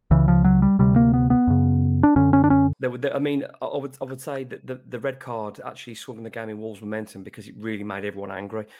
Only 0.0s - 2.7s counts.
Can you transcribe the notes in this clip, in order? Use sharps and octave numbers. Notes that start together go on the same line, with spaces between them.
C#2 C#3 E3
F3
F#3
G3
D2 C3 G3
A#3
B3
B3
F#2 C#3
D4
F#2 D3 C#4
C#4
D4
C#4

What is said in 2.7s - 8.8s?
There, there, I mean, I would I would say that the, the red card actually swung the game in Wolves' momentum because it really made everyone angry.